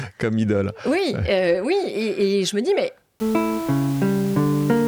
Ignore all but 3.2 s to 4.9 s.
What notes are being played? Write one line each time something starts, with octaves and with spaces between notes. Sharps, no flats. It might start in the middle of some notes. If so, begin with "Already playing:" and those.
Already playing: A3
E4
C#3
G3
D3
A#3